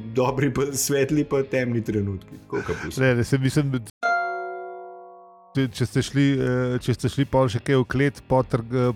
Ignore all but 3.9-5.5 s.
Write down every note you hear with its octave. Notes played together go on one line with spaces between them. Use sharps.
F#3 B4 F5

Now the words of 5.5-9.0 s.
če- ste šli, eh, če ste šli pol še kaj v klet, po, trg,